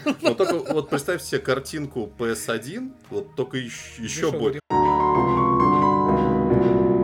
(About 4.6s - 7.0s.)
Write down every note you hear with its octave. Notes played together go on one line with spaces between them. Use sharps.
D2 D3 F#3 A#5
B5
C6
C#2 C3 F3 C6
C#6
G2 D3 F#3 C6
B5
C#2 C3 D#3 F#3
C2 A#2 F#3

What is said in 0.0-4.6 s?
Ну, только вот представьте себе картинку PS1, вот только еще, еще больше.